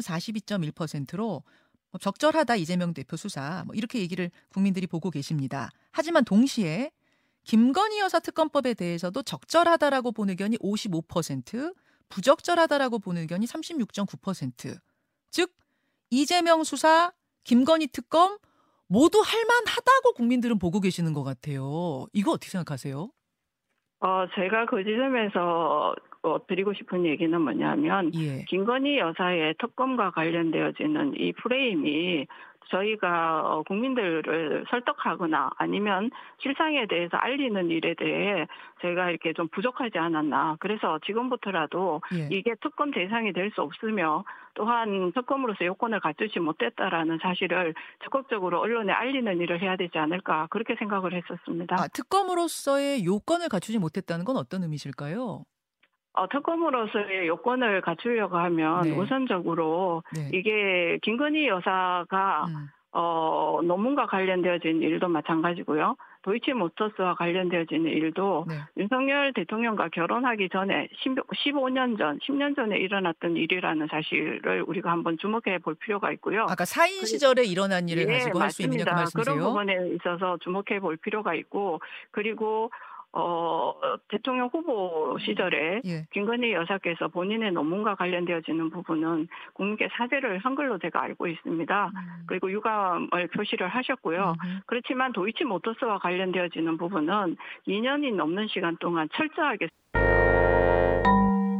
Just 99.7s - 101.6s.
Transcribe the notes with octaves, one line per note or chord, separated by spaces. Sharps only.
G#1 F2 A#4
G3 B5